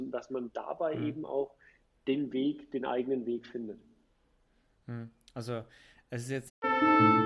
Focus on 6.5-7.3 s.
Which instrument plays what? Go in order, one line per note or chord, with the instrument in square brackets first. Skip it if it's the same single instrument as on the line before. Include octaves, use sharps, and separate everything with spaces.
[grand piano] C4 [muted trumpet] A4
[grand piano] D#4
A2